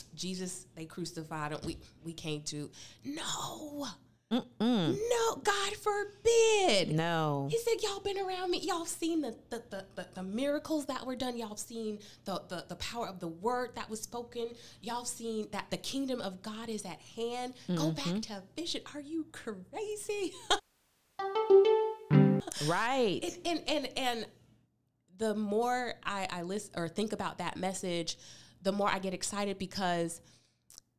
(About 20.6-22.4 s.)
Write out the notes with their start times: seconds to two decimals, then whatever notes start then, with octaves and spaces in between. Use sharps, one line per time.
21.19 G4
21.35 A4
21.50 G4
21.65 A4
22.11 D3 G3 C4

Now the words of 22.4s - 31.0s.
right It- and and and the more I, I listen or think about that message, the more I get excited because